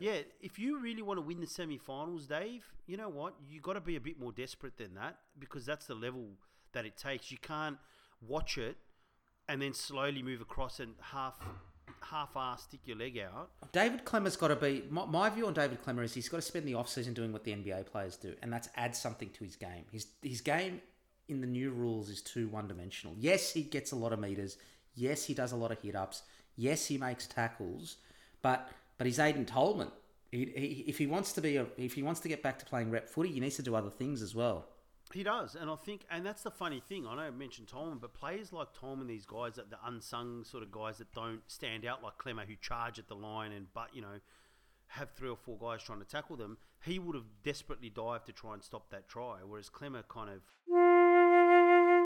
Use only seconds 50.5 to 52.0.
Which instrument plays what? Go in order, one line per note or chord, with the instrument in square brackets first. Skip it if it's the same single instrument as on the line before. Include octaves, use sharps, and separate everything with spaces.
[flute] F4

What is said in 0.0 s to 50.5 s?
Yeah, if you really want to win the semi-finals, Dave, you know what? You got to be a bit more desperate than that because that's the level that it takes. You can't watch it and then slowly move across and half half-ass stick your leg out. David Klemmer's got to be. My, my view on David Klemmer is he's got to spend the off-season doing what the NBA players do, and that's add something to his game. His his game in the new rules is too one-dimensional. Yes, he gets a lot of meters. Yes, he does a lot of hit-ups. Yes, he makes tackles, but but he's Aidan Tolman. He, he, if he wants to be a, if he wants to get back to playing rep footy, he needs to do other things as well. He does, and I think, and that's the funny thing. I know I mentioned Tolman, but players like Tolman, these guys that the unsung sort of guys that don't stand out like Klemmer, who charge at the line and but you know have three or four guys trying to tackle them. He would have desperately dived to try and stop that try, whereas Klemmer kind of